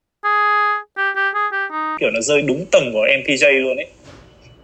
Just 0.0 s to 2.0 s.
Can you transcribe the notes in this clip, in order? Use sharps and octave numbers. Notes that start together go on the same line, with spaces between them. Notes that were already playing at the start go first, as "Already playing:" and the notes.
G#4
G4
G4
G#4
G4
D#4